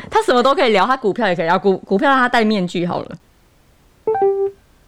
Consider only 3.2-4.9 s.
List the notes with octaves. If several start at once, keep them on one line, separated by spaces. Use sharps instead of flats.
A4
G5
G4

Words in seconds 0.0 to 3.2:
他什么都可以聊，他股票也可以聊。股股票让他戴面具好了。